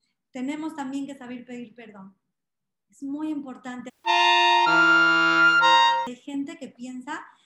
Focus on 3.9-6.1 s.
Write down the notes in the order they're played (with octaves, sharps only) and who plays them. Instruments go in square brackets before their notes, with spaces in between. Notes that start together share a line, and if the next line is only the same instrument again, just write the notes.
[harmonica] F4 A5 A#5
E3 F6
C5 A#5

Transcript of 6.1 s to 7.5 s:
Hay gente que piensa